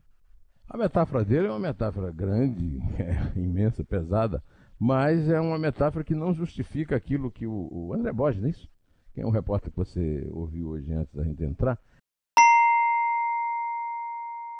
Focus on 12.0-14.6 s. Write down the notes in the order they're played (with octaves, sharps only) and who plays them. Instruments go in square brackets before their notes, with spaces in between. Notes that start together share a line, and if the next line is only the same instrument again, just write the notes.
[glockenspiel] A#5 C7